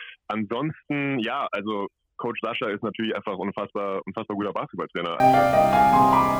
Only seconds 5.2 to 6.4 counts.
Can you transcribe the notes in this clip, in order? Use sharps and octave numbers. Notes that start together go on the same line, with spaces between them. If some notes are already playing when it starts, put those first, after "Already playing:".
Already playing: C3 D#5 G5
D5 F5
C2 D#5 G5
F5 G#5
C3 G#5 C6
B5 D6